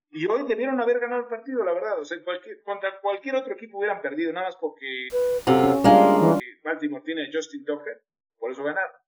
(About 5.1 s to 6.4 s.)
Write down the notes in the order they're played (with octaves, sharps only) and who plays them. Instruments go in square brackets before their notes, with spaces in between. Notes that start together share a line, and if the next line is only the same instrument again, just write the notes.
[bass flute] B4
[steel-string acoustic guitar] F#2 C3 F4 [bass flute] A4
[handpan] C#4
[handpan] G3 D4 F4 [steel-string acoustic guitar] G#3 A#3 [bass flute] F5
[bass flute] E3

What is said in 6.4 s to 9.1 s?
Baltimore tiene a Justin Tucker, por eso ganaron.